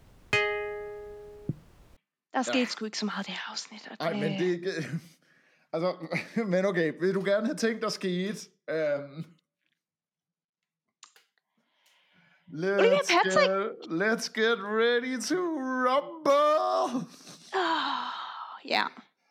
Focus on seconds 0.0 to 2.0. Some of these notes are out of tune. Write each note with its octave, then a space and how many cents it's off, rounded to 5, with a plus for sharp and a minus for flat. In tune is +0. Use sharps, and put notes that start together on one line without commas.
G#4 +0 D#5 +0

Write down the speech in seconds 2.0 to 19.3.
der skete Ja. sgu ikke så meget i det her afsnit. Nej, men det er ikke... Altså, men okay, vil du gerne have ting, der skete? Um, let's, Patrick! get, let's get ready to rumble! Åh, ja.